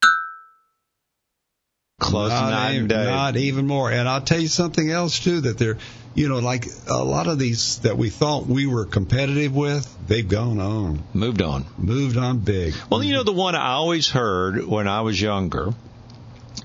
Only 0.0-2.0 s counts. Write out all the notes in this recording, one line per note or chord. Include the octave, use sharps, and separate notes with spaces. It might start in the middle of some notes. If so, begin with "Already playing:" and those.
E6 F#6 G6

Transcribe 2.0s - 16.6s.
close. Not, night even, not even more. And I'll tell you something else too that they're, you know, like a lot of these that we thought we were competitive with, they've gone on, Moved on. moved on big. Well, you know the one I always heard when I was younger,